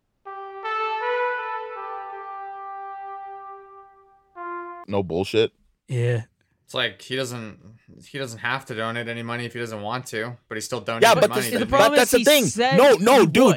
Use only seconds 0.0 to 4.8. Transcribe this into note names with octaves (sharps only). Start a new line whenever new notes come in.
G4
A4
B4
A4
G4
G4
F4